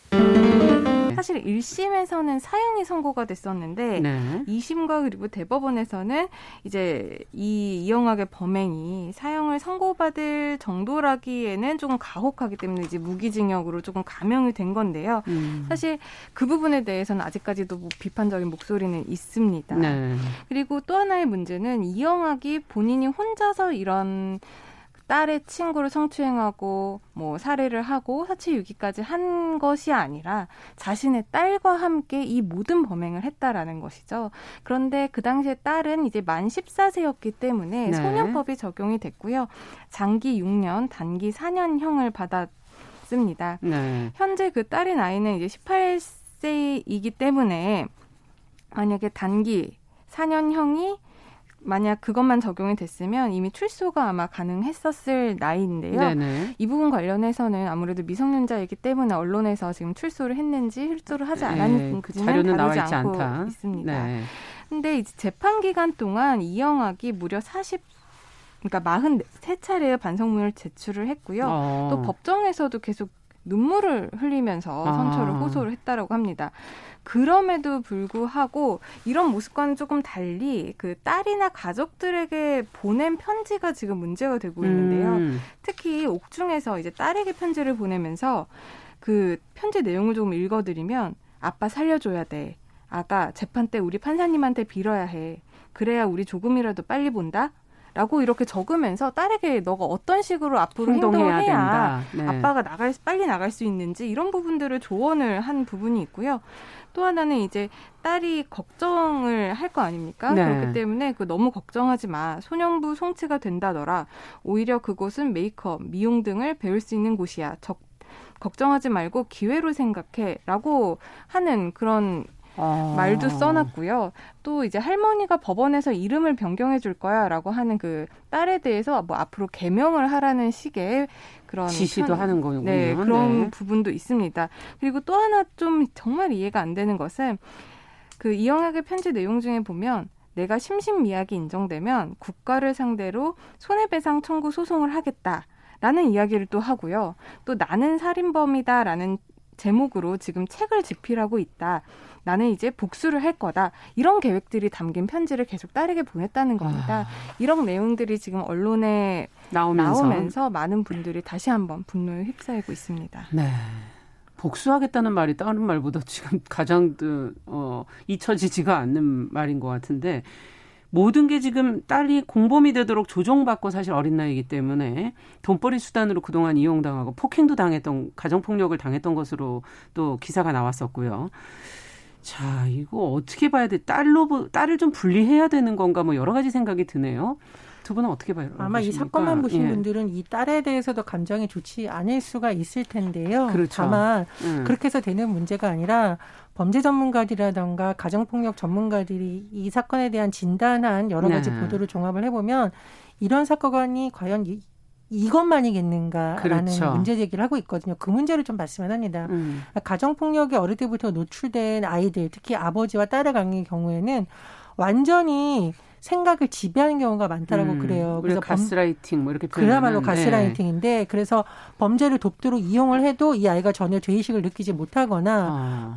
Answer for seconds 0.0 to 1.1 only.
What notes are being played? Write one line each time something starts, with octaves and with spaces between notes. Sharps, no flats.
G3
A3
A3
A#3
A3
D#4
D4
C4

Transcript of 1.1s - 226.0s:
예. 사실 1심에서는 사형이 선고가 됐었는데 네. 2심과 그리고 대법원에서는 이제 이 이영학의 범행이 사형을 선고받을 정도라기에는 조금 가혹하기 때문에 이제 무기징역으로 조금 감형이 된 건데요. 음. 사실 그 부분에 대해서는 아직까지도 뭐 비판적인 목소리는 있습니다. 있습니다. 네. 그리고 또 하나의 문제는 이영학이 본인이 혼자서 이런 딸의 친구를 성추행하고 뭐 살해를 하고 사체 유기까지 한 것이 아니라 자신의 딸과 함께 이 모든 범행을 했다라는 것이죠. 그런데 그 당시에 딸은 이제 만 14세였기 때문에 네. 소년법이 적용이 됐고요. 장기 6년, 단기 4년형을 받았습니다. 네. 현재 그 딸의 나이는 이제 18세이기 때문에 만약에 단기 4년형이 만약 그것만 적용이 됐으면 이미 출소가 아마 가능했었을 나이인데요. 네네. 이 부분 관련해서는 아무래도 미성년자이기 때문에 언론에서 지금 출소를 했는지 출소를 하지 않았는지는 자료는 다루지 않고 않다. 있습니다. 네. 근데 이제 재판 기간 동안 이영학이 무려 40 그러니까 43차례의 반성문을 제출을 했고요. 어. 또 법정에서도 계속 눈물을 흘리면서 선처를 아. 호소를 했다라고 합니다. 그럼에도 불구하고 이런 모습과는 조금 달리 그 딸이나 가족들에게 보낸 편지가 지금 문제가 되고 있는데요. 음. 특히 옥중에서 이제 딸에게 편지를 보내면서 그 편지 내용을 조금 읽어드리면 아빠 살려줘야 돼. 아가 재판 때 우리 판사님한테 빌어야 해. 그래야 우리 조금이라도 빨리 본다. 라고 이렇게 적으면서 딸에게 너가 어떤 식으로 앞으로 행동을 해야 네. 아빠가 나갈 빨리 나갈 수 있는지 이런 부분들을 조언을 한 부분이 있고요. 또 하나는 이제 딸이 걱정을 할 거 아닙니까? 네. 그렇기 때문에 그 너무 걱정하지 마. 소년부 송치가 된다더라. 오히려 그곳은 메이크업, 미용 등을 배울 수 있는 곳이야. 적, 걱정하지 말고 기회로 생각해 라고 하는 그런 아. 말도 써놨고요. 또 이제 할머니가 법원에서 이름을 변경해 줄 거야라고 하는 그 딸에 대해서 뭐 앞으로 개명을 하라는 식의 그런 지시도 편, 하는 거군요. 네, 그런 네. 부분도 있습니다. 그리고 또 하나 좀 정말 이해가 안 되는 것은 그 이영학의 편지 내용 중에 보면 내가 심신미약이 인정되면 국가를 상대로 손해배상 청구 소송을 하겠다. 라는 이야기를 또 하고요. 또 나는 살인범이다라는 제목으로 지금 책을 집필하고 있다. 나는 이제 복수를 할 거다. 이런 계획들이 담긴 편지를 계속 딸에게 보냈다는 겁니다. 아. 이런 내용들이 지금 언론에 나오면서, 나오면서 많은 분들이 다시 한번 분노에 휩싸이고 있습니다. 네. 복수하겠다는 말이 다른 말보다 지금 가장 어 잊혀지지가 않는 말인 것 같은데 모든 게 지금 딸이 공범이 되도록 조종받고 사실 어린 나이이기 때문에 돈벌이 수단으로 그동안 이용당하고 폭행도 당했던 가정폭력을 당했던 것으로 또 기사가 나왔었고요. 자, 이거 어떻게 봐야 돼? 딸로 딸을 좀 분리해야 되는 건가 뭐 여러 가지 생각이 드네요. 두 분은 어떻게 봐요? 아마 이 사건만 보신 예. 분들은 이 딸에 대해서도 감정이 좋지 않을 수가 있을 텐데요. 그렇죠. 다만 음. 그렇게 해서 되는 문제가 아니라 범죄 전문가들이라던가 가정폭력 전문가들이 이 사건에 대한 진단한 여러 가지 네. 보도를 종합을 해보면 이런 사건이 과연 이것만이겠는가라는 그렇죠. 문제 제기를 하고 있거든요. 그 문제를 좀 봤으면 합니다. 음. 가정 폭력에 어릴 때부터 노출된 아이들, 특히 아버지와 딸의 관계의 경우에는 완전히 생각을 지배하는 경우가 많다라고 음, 그래요. 그래서 가스라이팅 뭐 이렇게 그야말로 네. 가스라이팅인데 네. 그래서 범죄를 돕도록 이용을 해도 이 아이가 전혀 죄의식을 느끼지 못하거나 아.